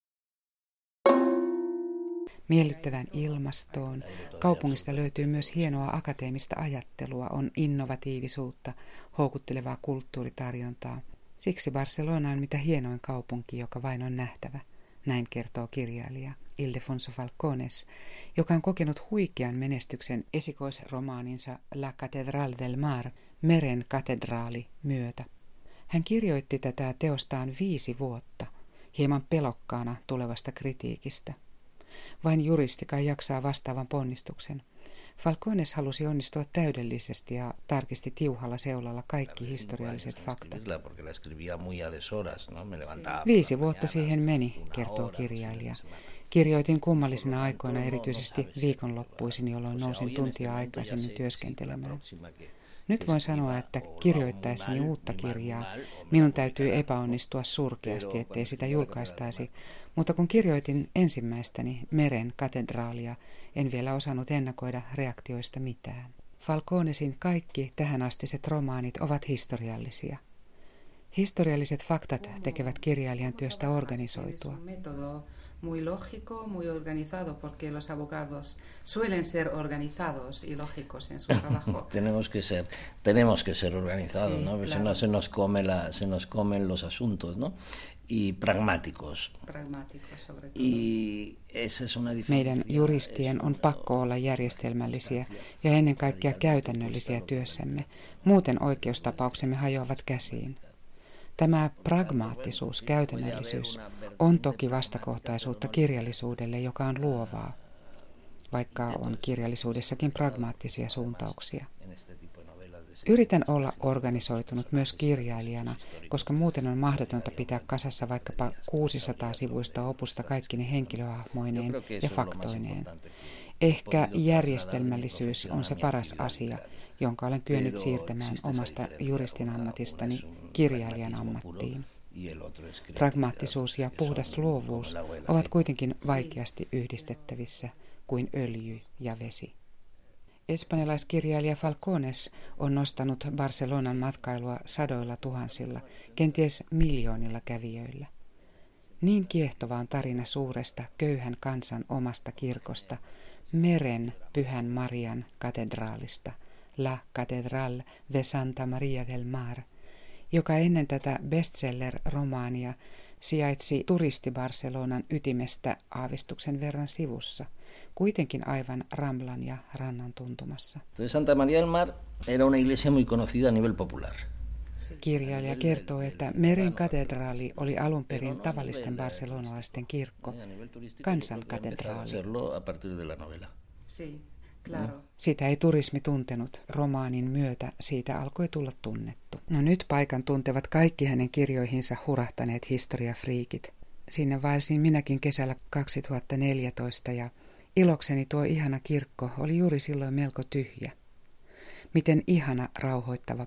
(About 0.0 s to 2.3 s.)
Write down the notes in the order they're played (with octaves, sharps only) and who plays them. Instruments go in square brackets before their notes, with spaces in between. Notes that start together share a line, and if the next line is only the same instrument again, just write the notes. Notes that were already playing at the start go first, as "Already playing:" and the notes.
[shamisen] C4 C#5 [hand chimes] E4 F4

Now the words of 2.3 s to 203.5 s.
miellyttävään ilmastoon. Kaupungista löytyy myös hienoa akateemista ajattelua, on innovatiivisuutta, houkuttelevaa kulttuuritarjontaa. Siksi Barcelona on mitä hienoin kaupunki, joka vain on nähtävä. Näin kertoo kirjailija Ildefonso Falcones, joka on kokenut huikean menestyksen esikoisromaaninsa La Catedral del Mar, meren katedraali, myötä. Hän kirjoitti tätä teostaan viisi vuotta, hieman pelokkaana tulevasta kritiikistä. Vain juristi kai jaksaa vastaavan ponnistuksen– Falcones halusi onnistua täydellisesti ja tarkisti tiuhalla seulalla kaikki historialliset faktat. Viisi vuotta siihen meni, kertoo kirjailija. Kirjoitin kummallisina aikoina erityisesti viikonloppuisin, jolloin nousin tuntia aikaisemmin työskentelemään. Nyt voin sanoa, että kirjoittaessani uutta kirjaa minun täytyy epäonnistua surkeasti, ettei sitä julkaistaisi, mutta kun kirjoitin ensimmäistäni Meren katedraalia, en vielä osannut ennakoida reaktioista mitään. Falconesin kaikki tähänastiset romaanit ovat historiallisia. Historialliset faktat tekevät kirjailijan työstä organisoitua muy lógico, muy organizado, porque los abogados suelen ser organizados y lógicos en su trabajo. tenemos que ser, tenemos que ser organizados, sí, ¿no? Claro. Si no se nos come la, se nos comen los asuntos, ¿no? Y pragmáticos. Pragmáticos sobre todo. Y esa es una Meidän juristien on pakko olla järjestelmällisiä ja ennen kaikkea käytännöllisiä työssämme. Muuten oikeustapauksemme hajoavat käsiin. Tämä pragmaattisuus, käytännöllisyys on toki vastakohtaisuutta kirjallisuudelle, joka on luovaa. Vaikka on kirjallisuudessakin pragmaattisia suuntauksia. Yritän olla organisoitunut myös kirjailijana, koska muuten on mahdotonta pitää kasassa vaikkapa 600 sivuista opusta kaikkine henkilöhahmoineen ja faktoineen. Ehkä järjestelmällisyys on se paras asia, jonka olen kyennyt siirtämään omasta juristin ammatistani kirjailijan ammattiin. Pragmaattisuus ja puhdas luovuus ovat kuitenkin vaikeasti yhdistettävissä kuin öljy ja vesi. Espanjalaiskirjailija Falcones on nostanut Barcelonan matkailua sadoilla tuhansilla, kenties miljoonilla kävijöillä. Niin kiehtova on tarina suuresta köyhän kansan omasta kirkosta, meren pyhän Marian katedraalista, La Catedral de Santa Maria del Mar, joka ennen tätä bestseller-romaania sijaitsi turisti Barcelonan ytimestä aavistuksen verran sivussa, kuitenkin aivan Ramblan ja rannan tuntumassa. Santa Maria del Mar era una iglesia muy conocida a nivel popular. Kirjailija kertoo, että Meren katedraali oli alun perin tavallisten barcelonalaisten kirkko, kansan katedraali. Claro. Sitä ei turismi tuntenut. Romaanin myötä siitä alkoi tulla tunnettu. No nyt paikan tuntevat kaikki hänen kirjoihinsa hurahtaneet historiafriikit. Sinne vaelsin minäkin kesällä 2014 ja ilokseni tuo ihana kirkko oli juuri silloin melko tyhjä. Miten ihana rauhoittava